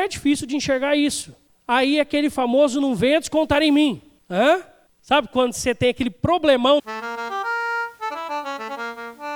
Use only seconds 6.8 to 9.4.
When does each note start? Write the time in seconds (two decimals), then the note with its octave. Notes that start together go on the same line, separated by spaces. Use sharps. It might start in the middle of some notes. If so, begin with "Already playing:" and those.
6.87 A3
7.02 A#3
7.17 A#3
7.30 G4
7.44 A#4
8.01 A4
8.11 D4
8.15 E4
8.29 D4
8.44 C#4
8.59 A3
8.69 C#4
8.77 A#3
8.96 A#3
9.16 D4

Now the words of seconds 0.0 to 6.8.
é difícil de enxergar isso. Aí aquele famoso não venha descontar em mim. Hã? Sabe quando você tem aquele problemão